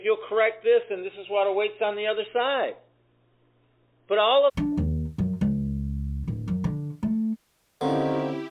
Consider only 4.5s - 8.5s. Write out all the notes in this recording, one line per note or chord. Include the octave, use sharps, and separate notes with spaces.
D4
D#2
F#2
C#2
D1
F#2
D3
A3
D3 D#3 F3 C4 C#4 E4 G4